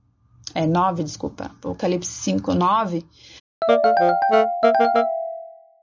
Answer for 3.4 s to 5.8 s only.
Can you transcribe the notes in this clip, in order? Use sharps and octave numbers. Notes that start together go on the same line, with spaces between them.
E5
A#3 D5
A3 F5
F3 G5
F5
G5
A3 F5
A#3 E5
G5
A#3
F5
A#3 E5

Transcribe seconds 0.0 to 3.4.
é 9, desculpa, Apocalipse 5, 9,